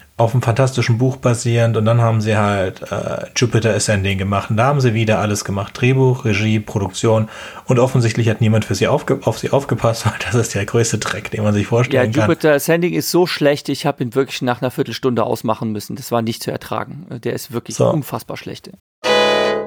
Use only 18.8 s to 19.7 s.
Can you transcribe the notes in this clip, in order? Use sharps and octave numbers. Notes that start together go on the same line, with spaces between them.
D2 A2 G#3 B4 D#5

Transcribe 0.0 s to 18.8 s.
auf einem fantastischen Buch basierend und dann haben sie halt äh, Jupiter Ascending gemacht und da haben sie wieder alles gemacht. Drehbuch, Regie, Produktion und offensichtlich hat niemand für sie auf sie aufgepasst, weil das ist der größte Dreck, den man sich vorstellen ja, kann. Ja, Jupiter Ascending ist so schlecht, ich habe ihn wirklich nach einer Viertelstunde ausmachen müssen. Das war nicht zu ertragen. Der ist wirklich so. unfassbar schlecht.